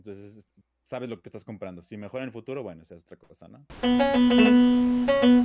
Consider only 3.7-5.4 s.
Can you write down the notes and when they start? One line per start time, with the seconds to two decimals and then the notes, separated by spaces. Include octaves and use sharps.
3.83 B3
4.00 C#4
4.14 B3
4.30 B3
4.38 A3
4.45 B3
5.08 C#4
5.22 B3